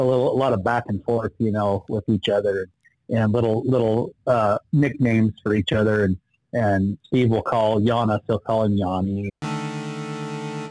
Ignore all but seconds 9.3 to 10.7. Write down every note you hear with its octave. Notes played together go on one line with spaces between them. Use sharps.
D3 D#3 A3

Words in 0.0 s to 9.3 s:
little, a lot of back and forth, you know, with each other, and little little uh, nicknames for each other. And and Steve will call Janis, he'll call him Yanni,